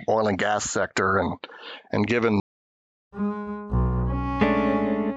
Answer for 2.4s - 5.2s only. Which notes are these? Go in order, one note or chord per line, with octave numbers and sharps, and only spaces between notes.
G#3
B1
C#4
G#3 A3 D4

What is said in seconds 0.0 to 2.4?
oil and gas sector, and and given